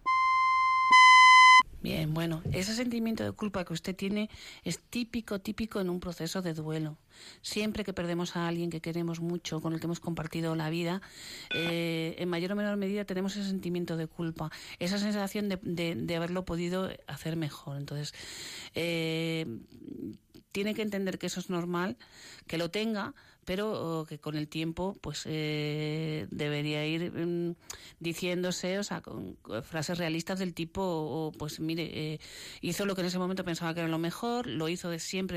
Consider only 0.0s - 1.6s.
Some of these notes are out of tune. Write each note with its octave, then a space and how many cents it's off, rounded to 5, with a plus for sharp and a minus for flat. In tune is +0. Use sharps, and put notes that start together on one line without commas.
C6 -10
C6 -45